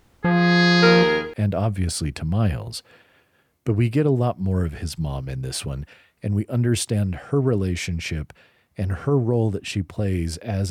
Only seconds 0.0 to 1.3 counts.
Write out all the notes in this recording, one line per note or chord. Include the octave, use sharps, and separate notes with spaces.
F3 G#4
D#2 A#4